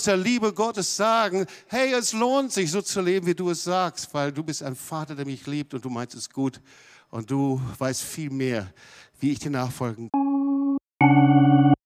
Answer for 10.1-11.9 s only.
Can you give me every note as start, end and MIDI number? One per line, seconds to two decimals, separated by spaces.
10.14 10.77 61
11.01 11.73 49
11.01 11.73 61
11.01 11.73 62
11.01 11.73 78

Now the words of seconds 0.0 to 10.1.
der Liebe Gottes sagen, hey, es lohnt sich so zu leben, wie du es sagst, weil du bist ein Vater, der mich liebt und du meinst es gut und du weißt viel mehr, wie ich dir nachfolgen